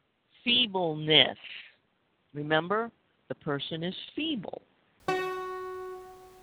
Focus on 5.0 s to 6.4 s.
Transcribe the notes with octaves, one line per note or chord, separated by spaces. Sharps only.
F#4